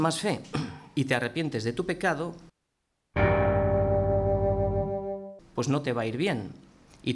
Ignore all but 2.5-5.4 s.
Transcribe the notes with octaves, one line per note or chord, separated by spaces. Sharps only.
G#1 F#2 A#2 G3